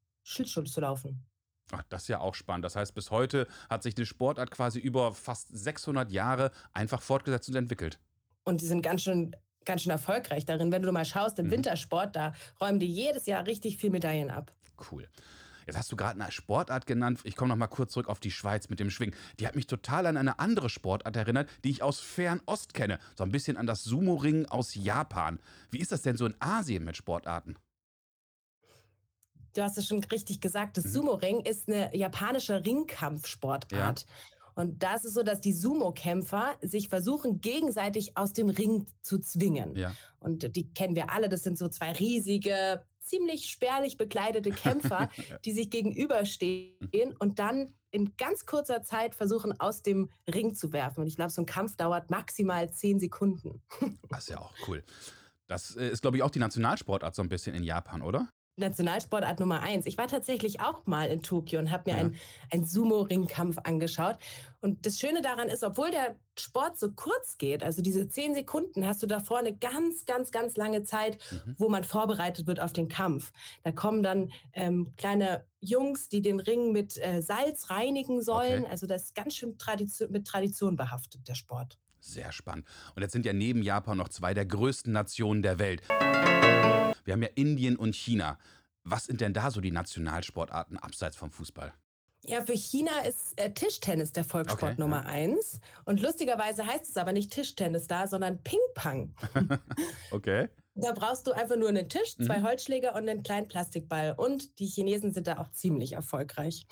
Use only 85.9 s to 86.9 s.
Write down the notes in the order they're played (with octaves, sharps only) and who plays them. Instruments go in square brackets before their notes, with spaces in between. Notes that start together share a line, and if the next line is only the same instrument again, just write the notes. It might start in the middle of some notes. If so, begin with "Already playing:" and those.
Already playing: [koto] A3 A4 C#5
C#3 E5
F5
F3 A3 C#5 E5
A#2 C#5 E5
A3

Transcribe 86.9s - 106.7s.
Wir haben ja Indien und China. Was sind denn da so die Nationalsportarten abseits vom Fußball? Ja, für China ist äh, Tischtennis der Volkssport Okay, Nummer eins. Und lustigerweise heißt es aber nicht Tischtennis da, sondern Ping-Pong. Okay. Da brauchst du einfach nur einen Tisch, zwei Mhm. Holzschläger und einen kleinen Plastikball. Und die Chinesen sind da auch ziemlich erfolgreich.